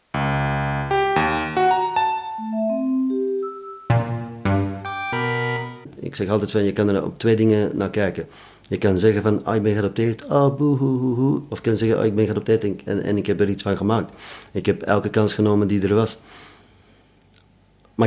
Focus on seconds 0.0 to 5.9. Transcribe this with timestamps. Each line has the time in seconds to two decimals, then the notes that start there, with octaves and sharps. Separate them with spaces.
0.14 C#2
0.91 G4
1.16 D#2
1.57 F#4
1.71 A#5
1.96 A5
2.38 A3
2.53 E5
2.69 C4
3.10 G4
3.43 E6
3.90 A#2
4.45 G2
4.85 G5 D6
5.12 B2 A#4 B5